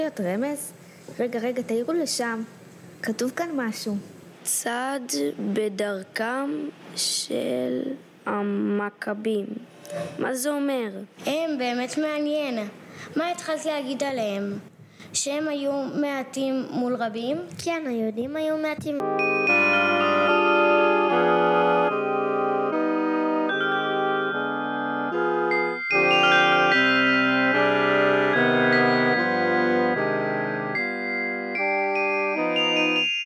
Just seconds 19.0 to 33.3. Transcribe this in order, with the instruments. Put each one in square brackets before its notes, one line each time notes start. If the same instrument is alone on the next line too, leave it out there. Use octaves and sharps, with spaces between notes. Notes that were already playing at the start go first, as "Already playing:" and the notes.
Already playing: [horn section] D#3 G#3 C4 G4
[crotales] D#7
[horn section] G#2 G3 D4 F4 [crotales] D#7
[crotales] F6
D#6
[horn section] G3 D4 F4 G#4 [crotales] F6
[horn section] F3 B3 D4 F4 G#4
D3 G#3 C4 G4
G3 B3 D#4
[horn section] D#3 G#3 C4 G4 [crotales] G6
[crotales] F6
G6
[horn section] D3 G#3 B3 D4 G#4
F3 B3 F4 G#4
[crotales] C7
[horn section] D3 F3 C4 G4 [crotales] D#7
[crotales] F7
F6
G6
F6
[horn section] C3 G3 C4 [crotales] B6
[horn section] C3 G3 D4 G#4
[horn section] C3 D#3 B3 [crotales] G#6
[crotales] B6
[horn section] G2 F3 B3 F4
C3 D#3 G#3 D4 G4
[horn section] G3 B3 F4 [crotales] C7
[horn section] G3 D4 G4 [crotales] D7
[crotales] D#7
[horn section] F3 B3 D#4
[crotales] F7
D#7
F7